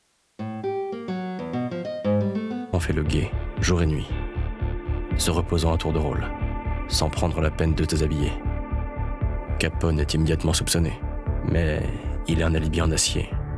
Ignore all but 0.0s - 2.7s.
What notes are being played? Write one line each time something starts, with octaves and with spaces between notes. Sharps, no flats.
A2
G4
A#3
F#3
E2
B2
F3
D#5
G#2
G3
A3
B3